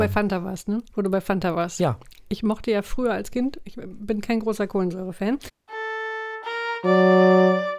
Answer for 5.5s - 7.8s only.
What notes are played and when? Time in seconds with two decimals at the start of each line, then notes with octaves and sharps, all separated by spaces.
5.70 A4
6.44 A#4
6.85 F#3 D5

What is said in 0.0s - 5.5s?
bei Fanta warst, ne? Wo du bei Fanta warst. ja, Ich mochte ja früher als Kind, ich bin kein großer Kohlensäure-Fan.